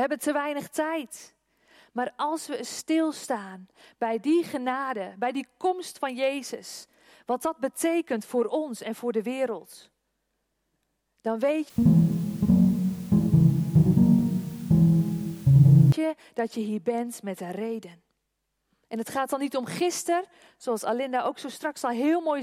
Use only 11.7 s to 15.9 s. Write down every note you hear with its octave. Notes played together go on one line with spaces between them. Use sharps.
A#3
E3 G#3
G#3
F#3 A#3
E3 G#3
C#3 E3
D#3 F#3
D#3 F#3
F#3 A#3
E3 G#3
C#3
D#3
C#3 E3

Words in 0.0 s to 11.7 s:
hebben te weinig tijd. Maar als we stilstaan bij die genade, bij die komst van Jezus, wat dat betekent voor ons en voor de wereld, dan weet